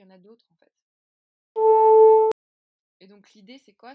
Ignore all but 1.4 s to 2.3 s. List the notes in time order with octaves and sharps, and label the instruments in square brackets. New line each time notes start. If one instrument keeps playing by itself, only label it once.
[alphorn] A4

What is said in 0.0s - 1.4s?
en a d'autres, en fait.